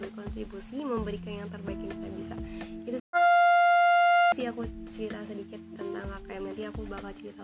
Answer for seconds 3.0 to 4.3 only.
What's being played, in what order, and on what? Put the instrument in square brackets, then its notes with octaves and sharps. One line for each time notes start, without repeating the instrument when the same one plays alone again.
[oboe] F5